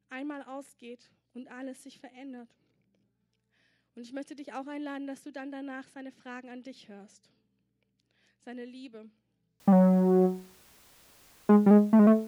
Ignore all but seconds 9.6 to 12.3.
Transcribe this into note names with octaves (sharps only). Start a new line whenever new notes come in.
G3
F#3
G#3
G3
G#3
A3
G#3
A3